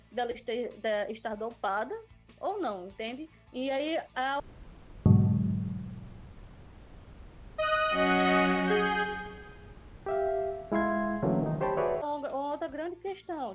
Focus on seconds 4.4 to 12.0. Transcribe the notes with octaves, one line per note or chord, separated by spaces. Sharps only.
G#2 B2 D3 F#3 G#3
D#5 D#6 F#6
F#3 C#4 F#4
G#4 G6
G4 E5 F5
G#3 E4 F5 C6 G#6
D3 E3 F#3 A3 A#3 C#4
D#3 D#4
G4 C5 C#5 G5 A5 B5
F#4 G#4 B4 C#5 D5 E5